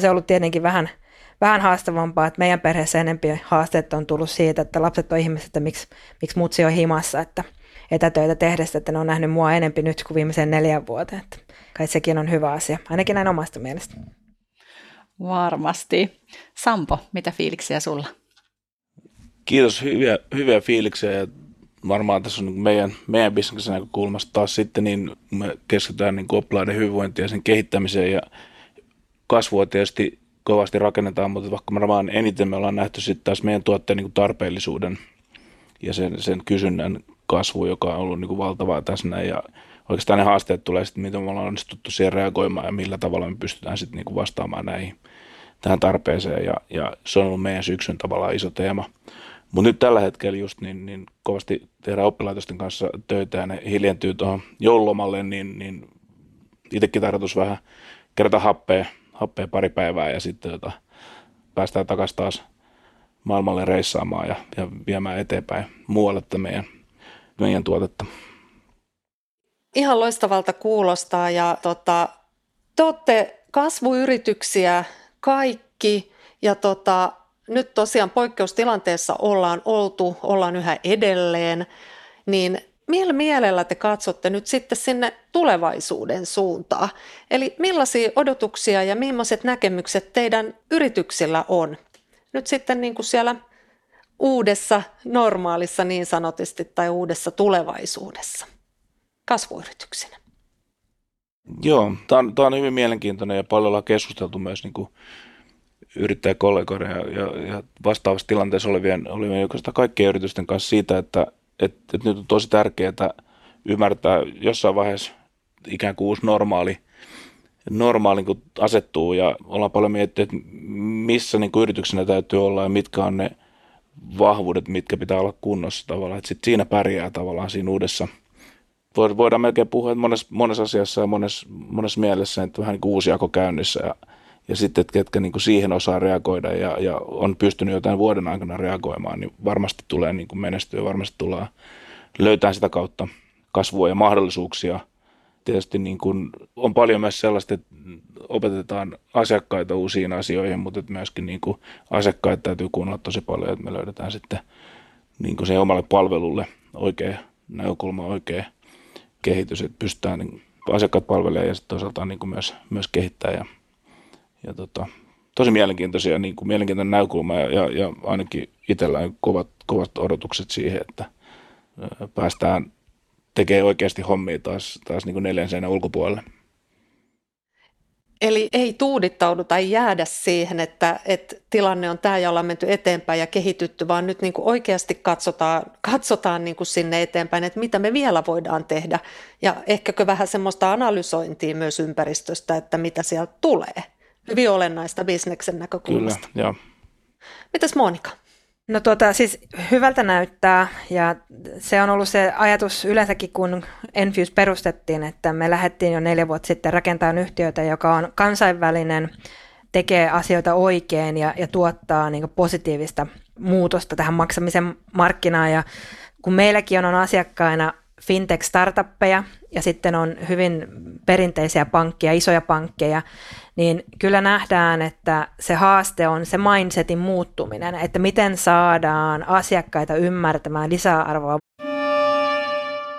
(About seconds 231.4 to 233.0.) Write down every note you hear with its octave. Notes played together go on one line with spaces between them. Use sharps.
C#4 D5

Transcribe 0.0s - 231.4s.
se ollut tietenkin vähän, vähän haastavampaa, että meidän perheessä enempi haasteet on tullut siitä, että lapset on ihmiset, että miksi, miksi mutsi on himassa, että etätöitä tehdessä, että ne on nähnyt mua enempi nyt kuin viimeisen neljän vuoteen. Että kai sekin on hyvä asia, ainakin näin omasta mielestä. Varmasti. Sampo, mitä fiiliksiä sulla? Kiitos, hyviä, hyviä fiiliksiä ja varmaan tässä on niin meidän, meidän bisneksen näkökulmasta taas sitten, niin me keskitytään niin oppilaiden hyvinvointia ja sen kehittämiseen ja kasvua tietysti kovasti rakennetaan, mutta vaikka varmaan eniten me ollaan nähty sitten taas meidän tuotteen niin tarpeellisuuden ja sen, sen kysynnän kasvu, joka on ollut niin valtavaa tässä näin ja oikeastaan ne haasteet tulee sitten, miten me ollaan onnistuttu siihen reagoimaan ja millä tavalla me pystytään sitten niin vastaamaan näihin tähän tarpeeseen ja, ja se on ollut meidän syksyn tavallaan iso teema. Mutta nyt tällä hetkellä just niin, niin kovasti tehdään oppilaitosten kanssa töitä ja ne hiljentyy tuohon joululomalle, niin, niin itsekin tarkoitus vähän kerätä happea, happea pari päivää ja sitten tota, päästään takaisin taas maailmalle reissaamaan ja, ja viemään eteenpäin muualle meidän, meidän tuotetta. Ihan loistavalta kuulostaa ja tota, te olette kasvuyrityksiä kaikki ja tota, nyt tosiaan poikkeustilanteessa ollaan oltu, ollaan yhä edelleen, niin millä mielellä te katsotte nyt sitten sinne tulevaisuuden suuntaan? Eli millaisia odotuksia ja millaiset näkemykset teidän yrityksillä on nyt sitten niin kuin siellä uudessa normaalissa niin sanotusti tai uudessa tulevaisuudessa kasvuyrityksinä? Joo, tämä on, on hyvin mielenkiintoinen ja paljon ollaan keskusteltu myös niin kuin yrittäjäkollegoiden ja, ja, ja vastaavassa tilanteessa olevien, olevien oikeastaan kaikkien yritysten kanssa siitä, että et, et nyt on tosi tärkeää ymmärtää jossain vaiheessa ikään kuin uusi normaali, normaali niin asettuu ja ollaan paljon miettinyt, että missä niin yrityksenä täytyy olla ja mitkä on ne vahvuudet, mitkä pitää olla kunnossa tavallaan, että sit siinä pärjää tavallaan siinä uudessa. Voidaan melkein puhua että monessa, monessa asiassa ja monessa, monessa mielessä, että vähän niin kuin uusi käynnissä ja ja sitten, että ketkä niin kuin siihen osaa reagoida ja, ja on pystynyt jotain vuoden aikana reagoimaan, niin varmasti tulee niin kuin menestyä, varmasti tulee löytää sitä kautta kasvua ja mahdollisuuksia. Tietysti niin kuin on paljon myös sellaista, että opetetaan asiakkaita uusiin asioihin, mutta että myöskin niin kuin asiakkaita täytyy kuunnella tosi paljon, että me löydetään sitten niin kuin se omalle palvelulle oikea näkökulma, oikea kehitys, että pystytään niin asiakkaat palvelemaan ja sitten toisaalta niin kuin myös, myös kehittää ja ja tota, tosi mielenkiintoisia, niin kuin mielenkiintoinen näkökulma ja, ja, ja ainakin itsellä on kovat, kovat odotukset siihen, että päästään tekemään oikeasti hommia taas, taas niin kuin neljän seinän ulkopuolelle. Eli ei tuudittaudu tai jäädä siihen, että, että tilanne on tämä ja ollaan menty eteenpäin ja kehitytty, vaan nyt niin kuin oikeasti katsotaan, katsotaan niin kuin sinne eteenpäin, että mitä me vielä voidaan tehdä. Ja ehkäkö vähän semmoista analysointia myös ympäristöstä, että mitä sieltä tulee hyvin olennaista bisneksen näkökulmasta. Kyllä, joo. Mitäs Monika? No tuota, siis hyvältä näyttää ja se on ollut se ajatus yleensäkin, kun Enfuse perustettiin, että me lähdettiin jo neljä vuotta sitten rakentamaan yhtiötä, joka on kansainvälinen, tekee asioita oikein ja, ja tuottaa niin positiivista muutosta tähän maksamisen markkinaan ja kun meilläkin on, on asiakkaina fintech-startuppeja ja sitten on hyvin perinteisiä pankkeja, isoja pankkeja, niin kyllä nähdään, että se haaste on se mindsetin muuttuminen, että miten saadaan asiakkaita ymmärtämään lisäarvoa